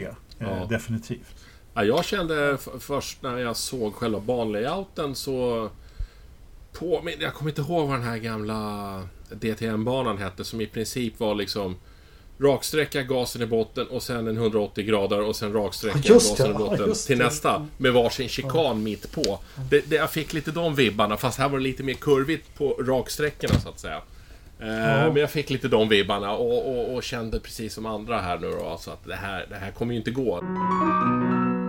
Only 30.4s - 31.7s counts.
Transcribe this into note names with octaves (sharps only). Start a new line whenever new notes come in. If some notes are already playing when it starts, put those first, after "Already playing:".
F#3
B5
F#3
C#6
D#4
D6
B2 D#6
F#3
E6
B3